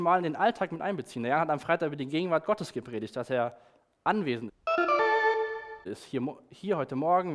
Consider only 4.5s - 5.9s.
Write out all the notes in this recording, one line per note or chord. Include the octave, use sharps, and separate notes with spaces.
E5
F4
D5
A4